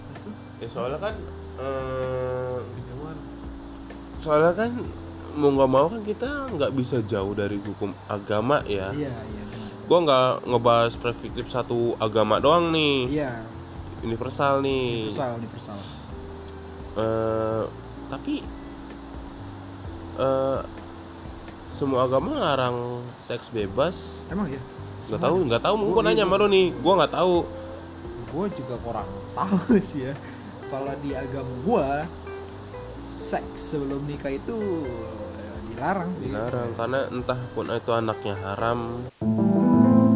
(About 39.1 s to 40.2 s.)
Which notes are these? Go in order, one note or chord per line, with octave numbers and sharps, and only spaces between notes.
A2
E3 G3
E3
B3
A2
C4
A2